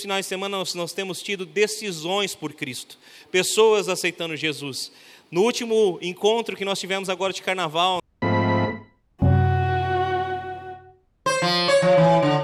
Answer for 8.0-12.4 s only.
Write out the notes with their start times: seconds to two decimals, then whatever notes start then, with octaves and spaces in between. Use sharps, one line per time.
8.22 G#2 F3 A3 C4 B5
9.22 F#2 C3 F#4
11.26 C5
11.42 F3
11.68 C#5
11.82 F3
11.97 E3
12.23 D3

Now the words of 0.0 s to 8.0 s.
finais de semana nós, nós temos tido decisões por Cristo, pessoas aceitando Jesus. No último encontro que nós tivemos agora de carnaval,